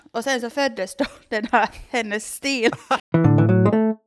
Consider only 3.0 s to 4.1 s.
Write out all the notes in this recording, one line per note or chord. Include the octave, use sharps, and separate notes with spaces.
E3
A2 D3
E3
F#3
G#3
A3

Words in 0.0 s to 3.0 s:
Och sen så föddes då den här hennes stil.